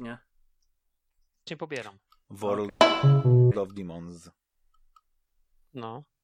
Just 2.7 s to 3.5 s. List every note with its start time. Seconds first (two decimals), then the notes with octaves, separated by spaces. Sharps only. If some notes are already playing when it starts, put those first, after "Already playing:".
2.81 E4
3.03 C#3
3.24 B2